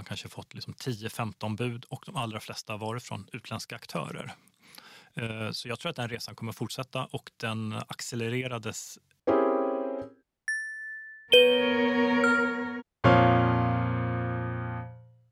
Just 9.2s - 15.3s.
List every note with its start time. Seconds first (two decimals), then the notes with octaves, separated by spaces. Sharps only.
9.27 C4 C#4 E4 G4 G#4 A#4
10.48 A6
11.32 B3 A#4 B4 C#5 D#7 G7
12.24 F6
13.04 F2 A#2 F3 C#5 F5